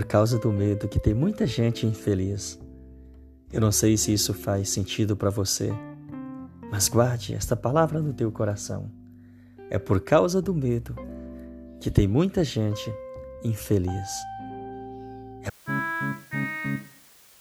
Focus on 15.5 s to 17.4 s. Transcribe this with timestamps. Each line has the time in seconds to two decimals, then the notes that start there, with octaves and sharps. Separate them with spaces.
15.68 C#3 G#3 C#4 E4
16.00 C#3 G#3 C#4
16.32 C#3 G#3 C#4 D#4
16.64 C#3 G#3 C#4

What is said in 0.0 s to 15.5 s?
causa do medo que tem muita gente infeliz. Eu não sei se isso faz sentido para você, mas guarde esta palavra no teu coração. É por causa do medo que tem muita gente infeliz. É